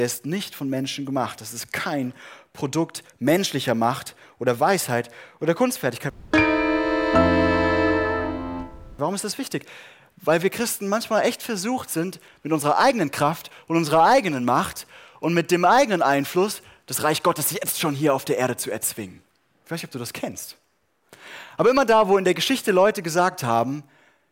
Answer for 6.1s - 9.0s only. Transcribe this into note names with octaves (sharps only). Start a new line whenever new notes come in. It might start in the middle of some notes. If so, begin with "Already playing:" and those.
D#4 E4 A4 C5 G#6 D7
F2 E5 E6